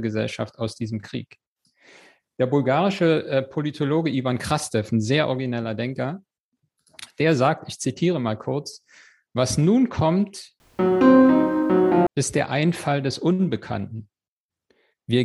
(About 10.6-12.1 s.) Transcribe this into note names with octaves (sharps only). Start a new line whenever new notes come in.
F#3
C4
D#4
F#3
F3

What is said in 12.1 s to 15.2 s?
ist der Einfall des Unbekannten. Wir